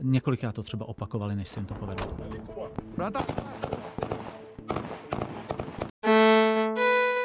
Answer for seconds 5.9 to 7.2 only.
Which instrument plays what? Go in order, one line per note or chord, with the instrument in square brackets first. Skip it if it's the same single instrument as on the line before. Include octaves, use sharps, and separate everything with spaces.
[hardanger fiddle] A3
B4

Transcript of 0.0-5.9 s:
několikrát to třeba opakovali, než se jim to povedlo.